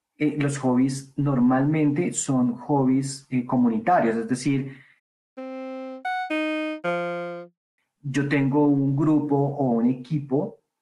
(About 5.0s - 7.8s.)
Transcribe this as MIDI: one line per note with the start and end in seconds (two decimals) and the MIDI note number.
5.37 5.97 60
6.05 6.24 78
6.30 6.75 63
6.84 7.42 53